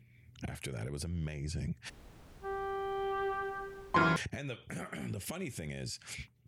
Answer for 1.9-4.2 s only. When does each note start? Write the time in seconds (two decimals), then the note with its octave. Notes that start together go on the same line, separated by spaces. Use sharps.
2.43 G4
3.94 F#2 E3 C6 F6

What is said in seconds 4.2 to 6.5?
And the the funny thing is,